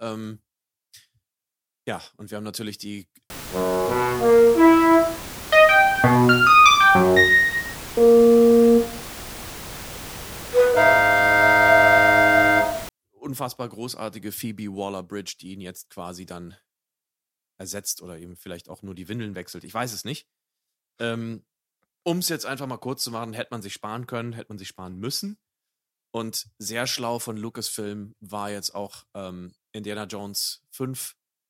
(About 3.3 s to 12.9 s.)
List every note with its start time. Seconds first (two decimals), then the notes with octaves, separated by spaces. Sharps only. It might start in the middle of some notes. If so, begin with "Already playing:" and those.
3.52 F#2
3.87 B2
4.20 A#3
4.56 E4
5.52 D#5
5.69 G5
6.04 B2
6.29 F6
6.47 D#6
6.66 D6
6.80 G5
6.95 F#2
7.16 A#6
7.97 A#3
10.54 B4
10.76 G#2 D#4 E5 F5